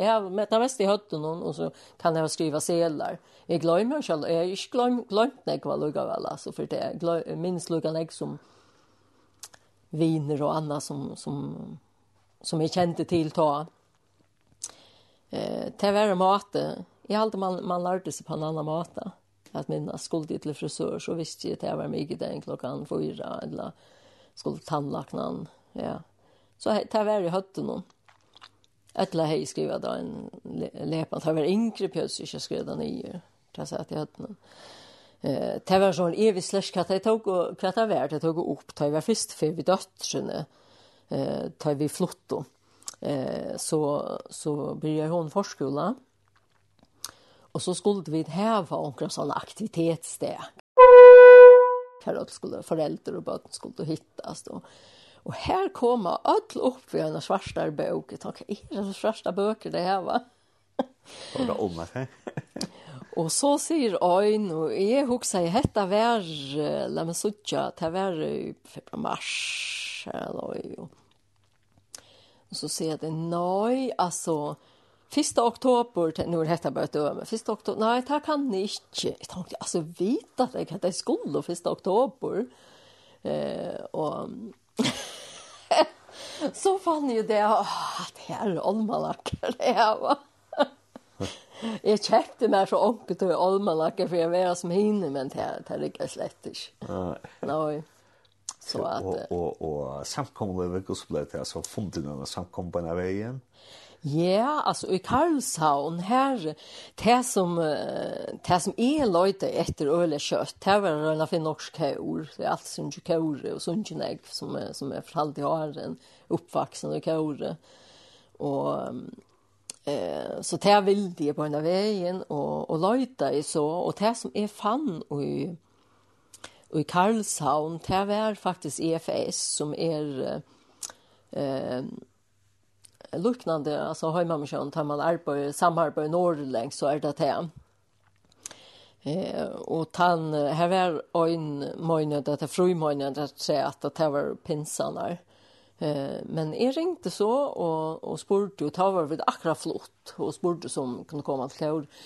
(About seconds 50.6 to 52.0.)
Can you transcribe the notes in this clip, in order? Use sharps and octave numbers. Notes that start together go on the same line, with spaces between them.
B4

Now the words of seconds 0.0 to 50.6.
Jag har mätt mest i hötten och så kan jag skriva sedlar. Jag glömmer själv. Jag har inte glömt, glömt när jag var lugga väl. Alltså för det är minns lugga när som viner och annat som, som, som jag kände till ta. Eh, det var mat. Jag hade man, man lärde sig på en annan mat. Att mina skulle till frisör så visste jag att jag var mycket den klockan fyra eller skulle tandlaknan. Ja. Så det var i høtten noen. Etla hei skriva da en lepan. Det var yngre pjøs ikke skriva da nye. Det sa jeg til høtten Eh, det var sånn evig slash hva det tog og hva det var. Det tog opp. Det var først før vi døtterne. Eh, det vi flott då. Eh, så, så blir hon forskole. Og så skulle vi heva omkring sånne aktivitetssted.